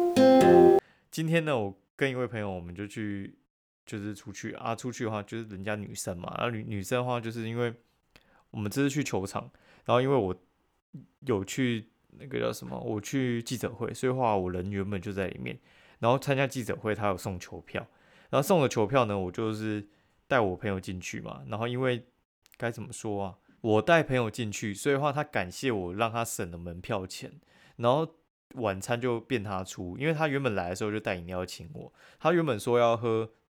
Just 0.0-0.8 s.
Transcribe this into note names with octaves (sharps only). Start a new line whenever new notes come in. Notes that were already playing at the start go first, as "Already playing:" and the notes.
Already playing: F4
C4
F2 G4